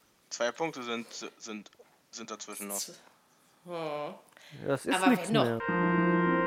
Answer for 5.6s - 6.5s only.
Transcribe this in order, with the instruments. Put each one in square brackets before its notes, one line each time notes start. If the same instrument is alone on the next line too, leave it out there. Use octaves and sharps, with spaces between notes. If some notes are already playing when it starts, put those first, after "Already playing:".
Already playing: [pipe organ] A#4 C5
[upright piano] F3
E4
F3
E4
C4